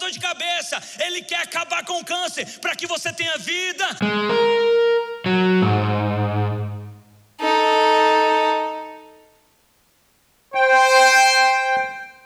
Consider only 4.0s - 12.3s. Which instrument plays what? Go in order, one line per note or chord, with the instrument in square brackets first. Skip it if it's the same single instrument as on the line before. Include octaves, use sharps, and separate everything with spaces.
[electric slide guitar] G#3
A#4
F#3
G#2
[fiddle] D#4 A4
[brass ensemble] C5 [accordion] G5